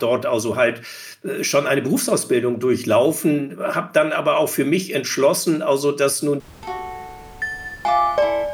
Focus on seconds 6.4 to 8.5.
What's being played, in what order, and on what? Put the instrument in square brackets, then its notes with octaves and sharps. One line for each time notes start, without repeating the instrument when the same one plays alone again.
[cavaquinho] F#4 A4
[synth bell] A6
[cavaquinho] F4 E5 D6 [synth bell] G#5
[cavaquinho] E4 A4 [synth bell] D5